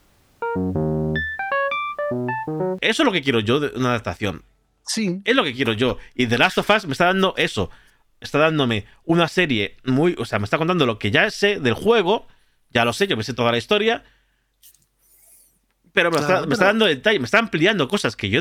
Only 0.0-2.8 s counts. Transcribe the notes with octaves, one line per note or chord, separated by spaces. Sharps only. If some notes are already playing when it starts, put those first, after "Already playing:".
A#4
F#2
D#2
A6
G5
C#5
D6
D5
B2
A5
D#3
F#3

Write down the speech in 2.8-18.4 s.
Eso es lo que quiero yo de una adaptación. Sí. Es lo que quiero yo. Y The Last of Us me está dando eso. Está dándome una serie muy. O sea, me está contando lo que ya sé del juego. Ya lo sé, yo me sé toda la historia. Pero me, Claro, está, me está pero- dando detalle, me está ampliando cosas que yo